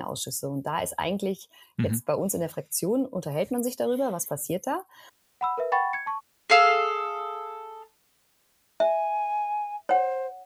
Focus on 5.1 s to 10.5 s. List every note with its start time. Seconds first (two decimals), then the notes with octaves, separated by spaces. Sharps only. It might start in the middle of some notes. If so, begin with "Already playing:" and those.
5.41 F#5 B5 E6
5.58 A#4 B4 E5
5.72 F#5 G5 B5 C#6 A6
5.93 G#6 C#7
6.06 A5 C#6
6.50 G#4 A4 F5 E6
8.80 E5 G#5
9.89 C5 C#5 F#5